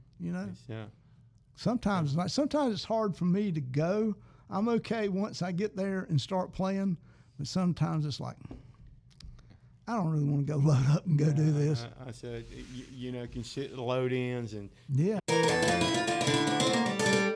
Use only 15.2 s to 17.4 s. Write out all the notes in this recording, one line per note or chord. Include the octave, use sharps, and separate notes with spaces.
E3 A#4
A#4
E2 A4
E4
F2 F4
E4
F2
F4
D3 F4
E4
D3
E4
D2 E4
C4
D2
A#3
G3
A4
G3
A4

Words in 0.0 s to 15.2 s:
You know, uh, sometimes it's like sometimes it's hard for me to go. I'm okay once I get there and start playing, but sometimes it's like I don't really want to go load up and go do this. I, I said, you, you know, can sit load ins and Yeah.